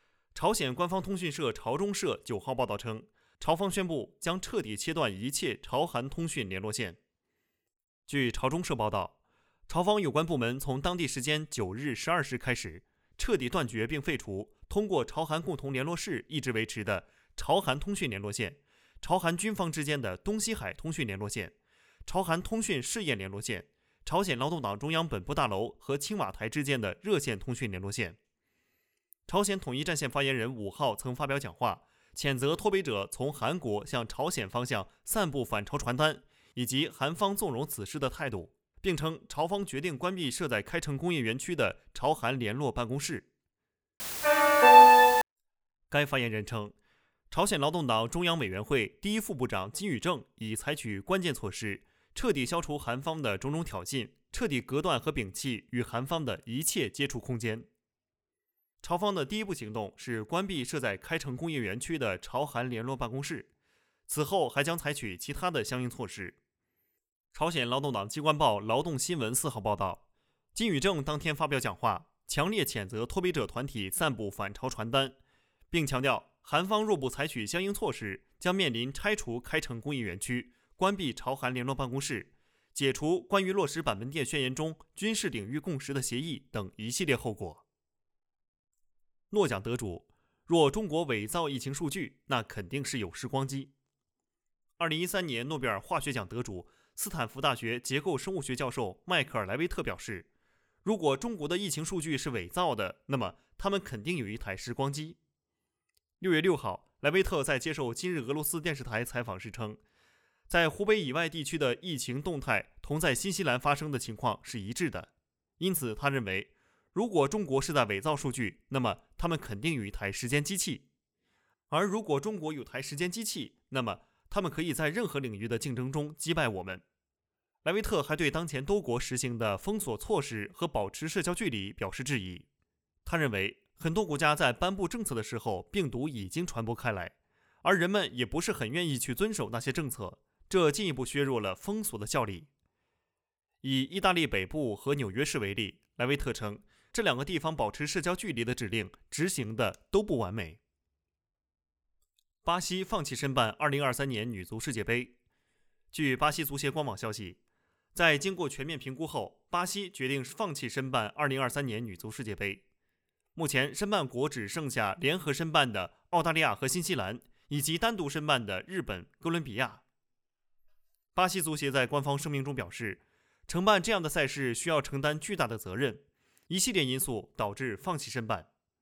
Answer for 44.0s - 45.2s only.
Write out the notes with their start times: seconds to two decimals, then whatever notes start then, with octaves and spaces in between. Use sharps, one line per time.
44.23 D4 D#4 D5
44.62 B3 A5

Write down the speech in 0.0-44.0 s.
朝鲜官方通讯社朝中社九号报道称。朝方宣布将彻底切断一切朝韩通讯联络线。据朝中社报道，朝方有关部门从当地时间九日十二时开始，彻底断绝并废除通过朝韩共同联络室一直维持的朝韩通讯联络线、朝韩军方之间的东西海通讯联络线、朝韩通讯试验联络线、朝鲜劳动党中央本部大楼和青瓦台之间的热线通讯联络线。朝鲜统一战线发言人五号曾发表讲话。谴责脱北者从韩国向朝鲜方向散布反朝传单，以及韩方纵容此事的态度，并称朝方决定关闭设在开城工业园区的朝韩联络办公室。